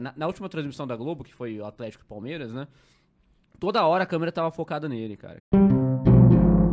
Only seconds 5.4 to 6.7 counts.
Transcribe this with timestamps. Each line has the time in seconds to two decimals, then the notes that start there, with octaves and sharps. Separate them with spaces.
5.53 G3
5.70 C3
6.05 B1 B2 F3 G3
6.30 G#1 G#2 F3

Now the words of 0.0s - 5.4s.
Na, na última transmissão da Globo, que foi o Atlético e Palmeiras, né? Toda hora a câmera tava focada nele, cara.